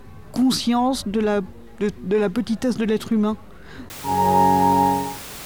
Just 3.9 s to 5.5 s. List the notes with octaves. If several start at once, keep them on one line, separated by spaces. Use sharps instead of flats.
F#2 C#3 G#5 A#5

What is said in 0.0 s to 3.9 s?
conscience de la, de, la petitesse de l'être humain.